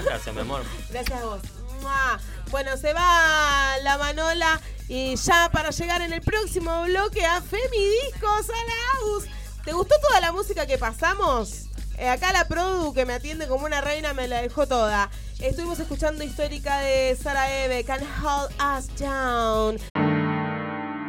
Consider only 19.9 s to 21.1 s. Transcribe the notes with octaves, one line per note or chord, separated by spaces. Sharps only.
G2 D#3 A3 D#4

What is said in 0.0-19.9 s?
gracias, mi amor. Gracias a vos. Bueno, se va la Manola y ya para llegar en el próximo bloque a Femidiscos a la AUS. ¿Te gustó toda la música que pasamos? Eh, acá la Produ que me atiende como una reina me la dejó toda. Estuvimos escuchando histórica de Sara Eve, Can Hold Us Down,